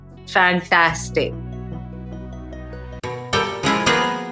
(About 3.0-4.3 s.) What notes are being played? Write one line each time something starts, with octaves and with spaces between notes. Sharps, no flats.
B2
A#2 G3 A4 G5
F3 G#3 E4 F4
F3 A#3 B3 F4 F#4 G#4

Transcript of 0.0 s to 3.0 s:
fantastic